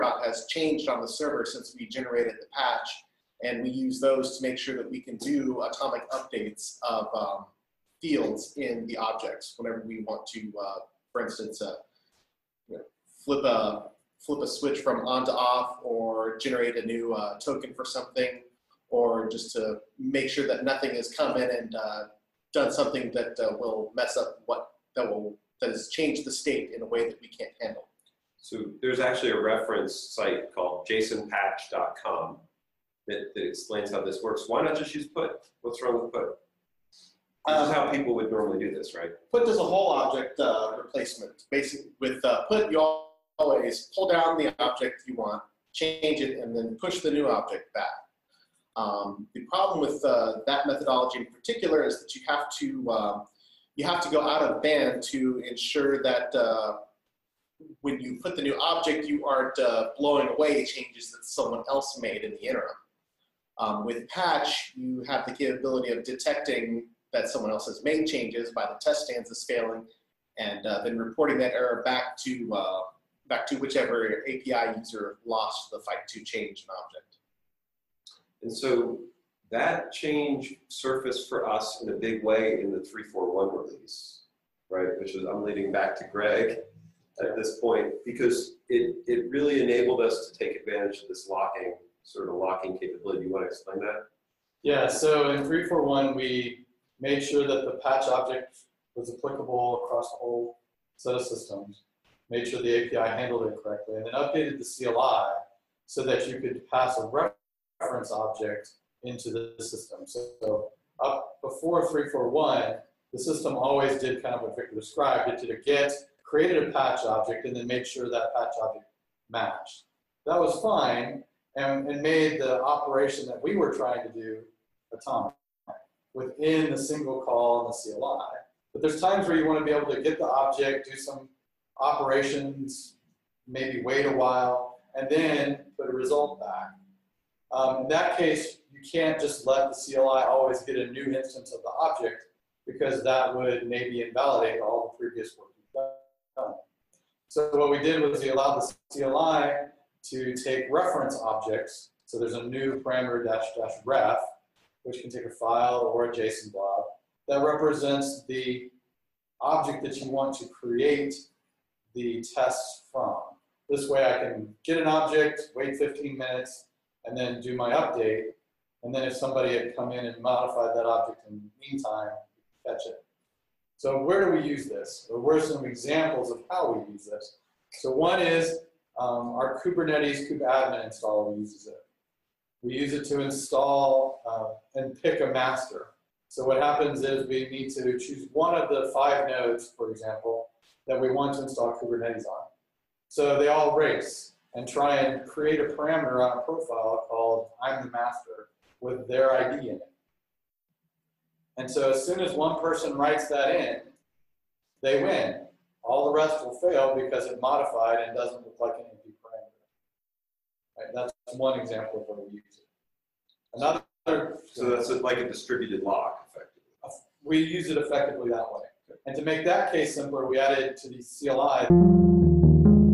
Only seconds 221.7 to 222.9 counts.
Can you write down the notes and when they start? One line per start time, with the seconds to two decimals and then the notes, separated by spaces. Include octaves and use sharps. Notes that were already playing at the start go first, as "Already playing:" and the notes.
Already playing: D#2 F3 F4
221.81 G3
222.02 D#2
222.23 D#2
222.44 D#2
222.65 G#3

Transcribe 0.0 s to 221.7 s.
about has changed on the server since we generated the patch. And we use those to make sure that we can do atomic updates of um, fields in the objects whenever we want to, uh, for instance, uh, you know, flip a flip a switch from on to off, or generate a new uh, token for something, or just to make sure that nothing has come in and uh, done something that uh, will mess up what that will that has changed the state in a way that we can't handle. So there's actually a reference site called jsonpatch.com that, that explains how this works. Why not just use put? What's wrong with put? This is how people would normally do this, right? Put does a whole object uh, replacement. Basically, with uh, put, you always pull down the object you want, change it, and then push the new object back. Um, the problem with uh, that methodology in particular is that you have to um, you have to go out of band to ensure that uh, when you put the new object, you aren't uh, blowing away changes that someone else made in the interim. Um, with patch, you have the capability of detecting that someone else has made changes by the test stands stanzas failing, and uh, then reporting that error back to uh, back to whichever API user lost the fight to change an object. And so that change surfaced for us in a big way in the 341 release. right? Which is, I'm leading back to Greg at this point because it, it really enabled us to take advantage of this locking, sort of locking capability. You want to explain that? Yeah, so in 341, we made sure that the patch object was applicable across the whole set of systems, made sure the API handled it correctly, and then updated the CLI so that you could pass a reference object into the system. So, up before 341, the system always did kind of what Victor described. It did a get, created a patch object, and then made sure that patch object matched. That was fine and, and made the operation that we were trying to do atomic within the single call and the CLI. But there's times where you want to be able to get the object, do some operations, maybe wait a while, and then put a result back. Um, in that case, you can't just let the CLI always get a new instance of the object because that would maybe invalidate all the previous work you've done. So what we did was we allowed the CLI to take reference objects. So there's a new parameter dash dash ref, which can take a file or a JSON blob that represents the object that you want to create the tests from. This way I can get an object, wait 15 minutes, and then do my update. And then if somebody had come in and modified that object in the meantime, catch it. So where do we use this? Or where are some examples of how we use this? So one is um, our Kubernetes kubeadmin installer uses it. We use it to install uh, and pick a master. So what happens is we need to choose one of the five nodes, for example, that we want to install Kubernetes on. So they all race and try and create a parameter on a profile called I'm the master with their ID in it. And so as soon as one person writes that in, they win. All the rest will fail because it modified and doesn't look like an empty parameter. Right? That's one example of where we use it. Another, So that's like a distributed lock, effectively. we use it effectively that way. And to make that case simpler, we added to the CLI